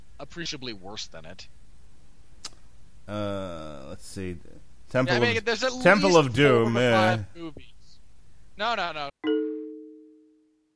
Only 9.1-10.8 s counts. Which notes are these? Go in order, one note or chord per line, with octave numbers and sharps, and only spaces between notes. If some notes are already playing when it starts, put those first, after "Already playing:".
D#4 A4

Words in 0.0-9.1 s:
appreciably worse than it. Uh, let's see: Temple Yeah, I mean, of there's at Temple least of Doom, four to five movies. No, no, no.